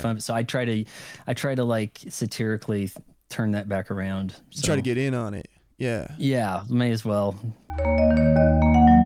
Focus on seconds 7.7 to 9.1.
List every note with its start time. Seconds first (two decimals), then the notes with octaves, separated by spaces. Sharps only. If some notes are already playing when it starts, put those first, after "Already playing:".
Already playing: D#2
7.78 C#5
7.85 A#3
7.98 D#5
8.11 D#3
8.17 C#5
8.36 D#2 D#5
8.62 A#3
8.74 F#5
8.87 F#3